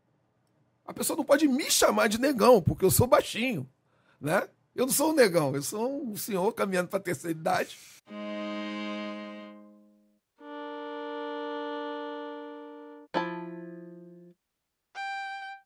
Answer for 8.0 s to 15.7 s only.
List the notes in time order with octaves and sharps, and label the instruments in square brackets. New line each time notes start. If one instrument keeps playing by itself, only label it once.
[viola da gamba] G#3 D#4 C5
[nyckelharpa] D4 A#4
[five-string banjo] F3 E4 A5
[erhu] G5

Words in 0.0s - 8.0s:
A pessoa não pode me chamar de negão, porque eu sou baixinho, né? Eu não sou um negão, eu sou um senhor caminhando para a terceira idade,